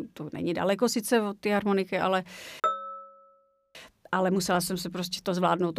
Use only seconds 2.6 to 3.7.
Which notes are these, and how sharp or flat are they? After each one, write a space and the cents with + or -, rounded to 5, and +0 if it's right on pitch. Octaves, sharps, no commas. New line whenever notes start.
C#5 -15 E6 -15